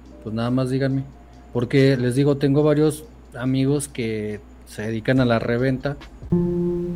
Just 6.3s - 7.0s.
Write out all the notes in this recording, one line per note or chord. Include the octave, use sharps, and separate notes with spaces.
F3